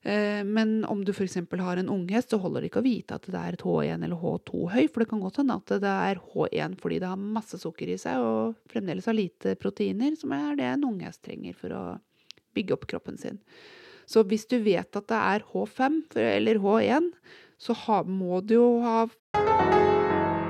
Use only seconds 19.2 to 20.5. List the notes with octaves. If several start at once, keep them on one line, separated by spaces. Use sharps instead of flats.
F#1 G#4
A4
F#2 E3 G#3 F#4
G#4
F#1
F#2 E3 G#3